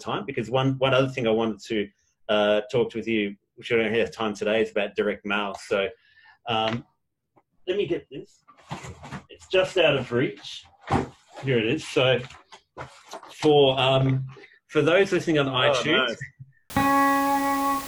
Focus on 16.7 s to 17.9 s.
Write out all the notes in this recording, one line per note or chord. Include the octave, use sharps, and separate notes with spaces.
C#4